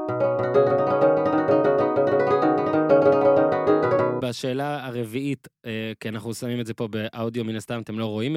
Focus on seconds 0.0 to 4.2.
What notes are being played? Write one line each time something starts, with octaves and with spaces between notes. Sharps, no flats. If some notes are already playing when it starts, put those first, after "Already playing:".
Already playing: D#4 F#4
B2
B3 C#4
B2 F#4
C#3 G#4
C#3 F#4
D#4
B3 C#4
D#3 C#4
B3
D#4
D#3
F#4
C#3 D#4
C#3 F#4
B3 D#4
C#3
C#3 F#4
B4
B3 G#4
D#3 F#4
B3
D#4
D#3
C#3 C#4
C#3 C#4
D#4
B3 C#4
D#3 D#4
B3 F#4
D#3 G#4
B2 B4
C#5
B2 B4